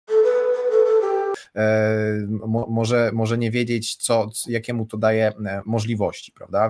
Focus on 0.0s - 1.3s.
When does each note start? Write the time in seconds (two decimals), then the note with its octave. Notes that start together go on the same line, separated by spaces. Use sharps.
0.09 A4
0.24 B4
0.55 B4
0.70 A4
0.86 A4
1.01 G4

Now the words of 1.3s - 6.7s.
e, mo, może, może nie wiedzieć, co, jakiemu to daje e, możliwości, prawda?